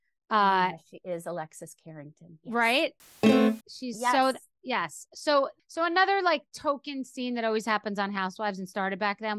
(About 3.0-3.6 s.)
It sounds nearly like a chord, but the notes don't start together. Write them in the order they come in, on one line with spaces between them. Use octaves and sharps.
A3 D#4 C4 B3